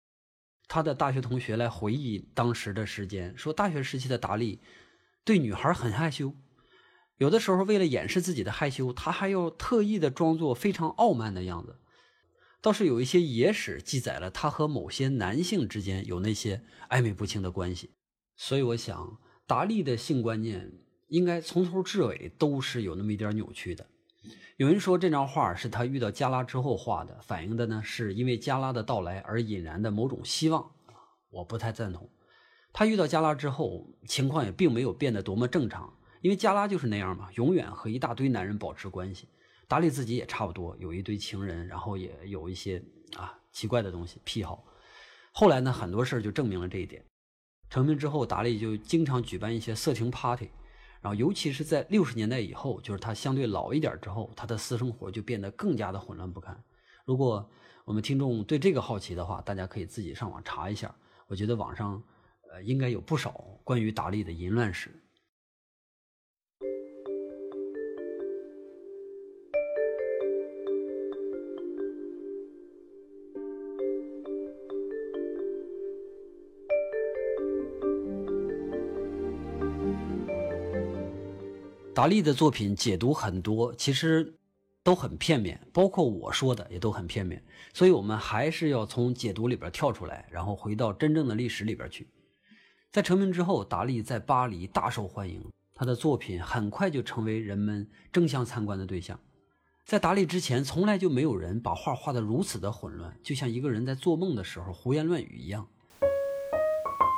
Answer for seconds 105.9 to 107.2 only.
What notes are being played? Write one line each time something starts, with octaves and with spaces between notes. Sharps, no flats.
C#5
D#5
C#6
C6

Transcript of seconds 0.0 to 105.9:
他的大学同学来回忆当时的时间，说大学时期的达利对女孩很害羞。有的时候，为了掩饰自己的害羞，他还要特意的装作非常傲慢的样子。倒是有一些野史记载了他和某些男性之间有那些暧昧不清的关系。所以，我想达利的性观念应该从头至尾都是有那么一点扭曲的。有人说这张画是他遇到加拉之后画的，反映的呢是因为加拉的到来而引燃的某种希望。我不太赞同。他遇到加拉之后，情况也并没有变得多么正常。因为加拉就是那样嘛，永远和一大堆男人保持关系。达利自己也差不多，有一堆情人，然后也有一些啊奇怪的东西癖好。后来呢，很多事儿就证明了这一点。成名之后，达利就经常举办一些色情 party，然后尤其是在六十年代以后，就是他相对老一点之后，他的私生活就变得更加的混乱不堪。如果我们听众对这个好奇的话，大家可以自己上网查一下。我觉得网上呃应该有不少关于达利的淫乱史。达利的作品解读很多，其实都很片面，包括我说的也都很片面，所以我们还是要从解读里边跳出来，然后回到真正的历史里边去。在成名之后，达利在巴黎大受欢迎，他的作品很快就成为人们争相参观的对象。在达利之前，从来就没有人把画画得如此的混乱，就像一个人在做梦的时候胡言乱语一样。